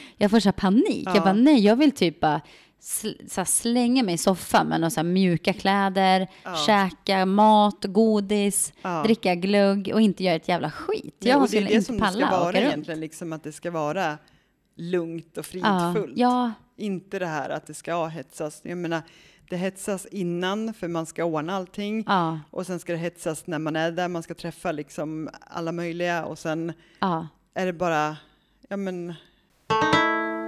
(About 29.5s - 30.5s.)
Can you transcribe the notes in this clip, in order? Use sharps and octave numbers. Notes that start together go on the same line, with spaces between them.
A3
D#4
E4